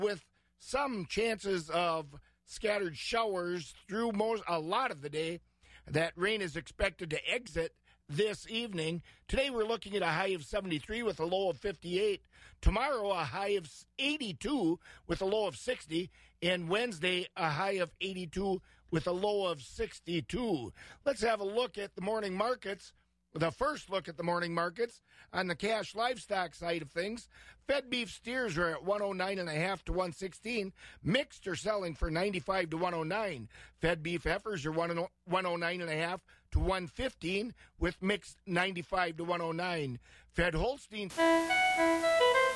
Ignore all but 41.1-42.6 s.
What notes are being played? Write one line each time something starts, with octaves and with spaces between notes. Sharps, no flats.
E4
F#5
E4
E5
B4
C5